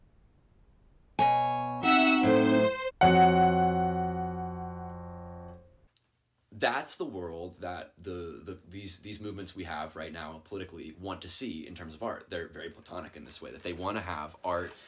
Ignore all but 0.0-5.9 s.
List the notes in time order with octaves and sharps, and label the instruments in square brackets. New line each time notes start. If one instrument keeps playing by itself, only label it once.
[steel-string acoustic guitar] B2 C#5 G#5
[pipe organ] C4 D#4 [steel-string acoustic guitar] F#4 [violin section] E5 F#5 E6
[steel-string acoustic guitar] A2 F#3 A3 [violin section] C5
[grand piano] F2 F#4 C#5 [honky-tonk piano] F#5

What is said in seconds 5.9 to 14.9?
that's the world that the, the these these movements we have right now politically want to see in terms of art. They're very platonic in this way that they want to have art